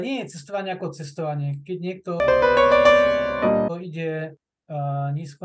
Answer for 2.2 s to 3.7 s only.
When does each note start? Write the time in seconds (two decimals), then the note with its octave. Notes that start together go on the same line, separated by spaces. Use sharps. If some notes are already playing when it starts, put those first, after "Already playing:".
Already playing: C#2 C3 D5 D#5
2.28 C5
2.42 B4
2.57 C#5
2.71 D5
2.85 D5
3.42 A#2 G3 A#3 D4 D#5